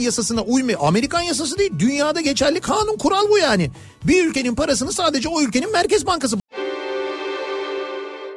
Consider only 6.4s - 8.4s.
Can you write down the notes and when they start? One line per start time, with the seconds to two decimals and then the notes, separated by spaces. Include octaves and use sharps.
6.53 D4 D#4 F#4 G4 A4 C5